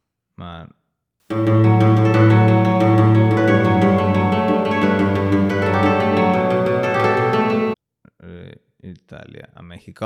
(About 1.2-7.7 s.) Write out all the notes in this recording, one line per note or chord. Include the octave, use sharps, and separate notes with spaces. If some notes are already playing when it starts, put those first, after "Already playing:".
A2
A2
F#3
A2
A2
A4
A2 B4
F#3
F#3
F#3
A2
A2
F#3
A2
B4
G2 C#5
F#3
G2
A3
F#3
A3
G2
A3
C#5
G2 B4
G2
G2
G2
G2 B4
F#3 A4
G4
G2 A4
A3
F#3
B2
B2
B2
B2 A4
G4
B2 A4
B2
A3
A3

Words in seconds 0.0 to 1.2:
mar,